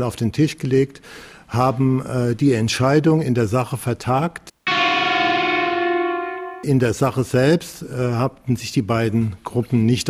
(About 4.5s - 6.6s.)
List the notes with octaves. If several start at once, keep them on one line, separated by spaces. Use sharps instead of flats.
F4 F#4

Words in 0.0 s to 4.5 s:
auf den Tisch gelegt haben äh, die Entscheidung in der Sache vertagt.